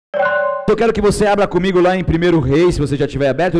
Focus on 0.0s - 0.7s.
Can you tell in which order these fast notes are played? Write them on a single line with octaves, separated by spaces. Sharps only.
D5 C#5 G5 F#6 C6